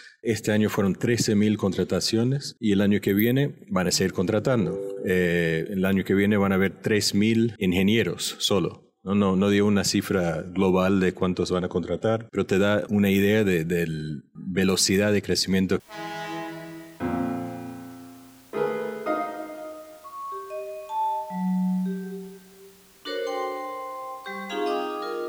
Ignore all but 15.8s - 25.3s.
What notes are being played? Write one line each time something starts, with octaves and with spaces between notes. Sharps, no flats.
E3 G#3 E4
F2 A#2
A3 G#4 A#4 B4
D#4 D#5 F5 D#6
C#6
G4
D#5
A5
F#3
G4
D4 F#4 A4 A#4 C5 C#5
C5 G5 C6
G3 G4 C#6
C4 D#4 F4 G#4 F5 A#5
D#5 G5 D6 D#6
F4 A#4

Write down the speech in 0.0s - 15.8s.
Este año fueron 13 mil contrataciones y el año que viene van a seguir contratando. Eh, el año que viene van a haber 3 mil ingenieros solo. No, no, no dio una cifra global de cuántos van a contratar, pero te da una idea de, la velocidad de crecimiento